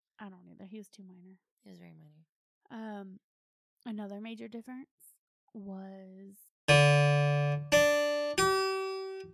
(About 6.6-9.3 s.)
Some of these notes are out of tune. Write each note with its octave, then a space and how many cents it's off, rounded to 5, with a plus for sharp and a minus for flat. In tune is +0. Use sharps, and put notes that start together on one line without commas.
D3 -20
D4 +0
G4 -40